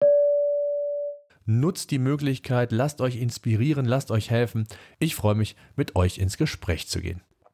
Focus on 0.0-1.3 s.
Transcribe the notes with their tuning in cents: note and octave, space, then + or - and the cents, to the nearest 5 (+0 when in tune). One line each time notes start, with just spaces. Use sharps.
D5 -25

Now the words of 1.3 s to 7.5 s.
Nutzt die Möglichkeit, lasst euch inspirieren, lasst euch helfen. Ich freue mich, mit euch ins Gespräch zu gehen.